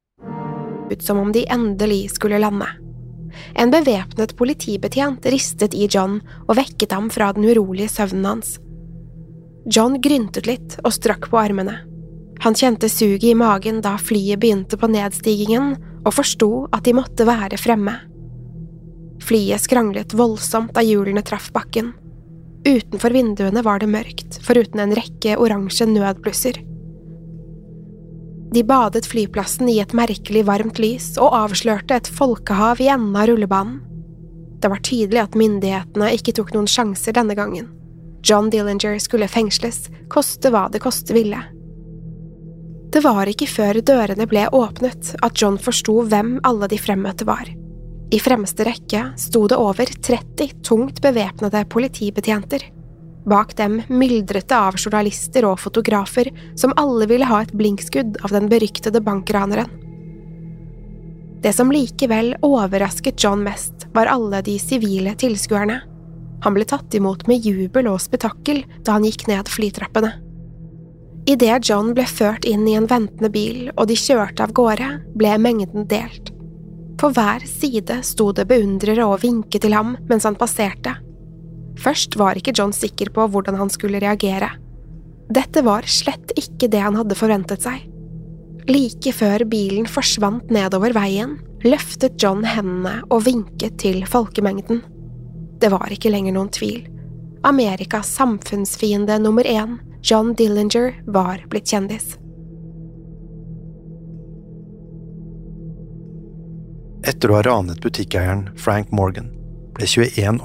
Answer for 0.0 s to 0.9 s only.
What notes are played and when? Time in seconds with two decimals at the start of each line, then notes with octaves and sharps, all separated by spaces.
0.21 D3 D#3 G3 A#3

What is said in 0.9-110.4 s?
ut som om de endelig skulle lande. En bevæpnet politibetjent ristet i John og vekket ham fra den urolige søvnen hans. John gryntet litt og strakk på armene. Han kjente suget i magen da flyet begynte på nedstigingen, og forsto at de måtte være fremme. Flyet skranglet voldsomt da hjulene traff bakken. Utenfor vinduene var det mørkt, foruten en rekke oransje nødblusser. De badet flyplassen i et merkelig varmt lys og avslørte et folkehav i enden av rullebanen. Det var tydelig at myndighetene ikke tok noen sjanser denne gangen. John Dillinger skulle fengsles, koste hva det koste ville. Det var ikke før dørene ble åpnet at John forsto hvem alle de fremmøtte var. I fremste rekke sto det over 30 tungt bevæpnede politibetjenter. Bak dem myldret det av journalister og fotografer som alle ville ha et blinkskudd av den beryktede bankraneren. Det som likevel overrasket John mest, var alle de sivile tilskuerne. Han ble tatt imot med jubel og spetakkel da han gikk ned flytrappene. Idet John ble ført inn i en ventende bil og de kjørte av gårde, ble mengden delt. På hver side sto det beundrere og vinket til ham mens han passerte. Først var ikke John sikker på hvordan han skulle reagere. Dette var slett ikke det han hadde forventet seg. Like før bilen forsvant nedover veien, løftet John hendene og vinket til folkemengden. Det var ikke lenger noen tvil. Amerikas samfunnsfiende nummer én, John Dillinger, var blitt kjendis. Etter å ha ranet butikkeieren Frank Morgan ble 21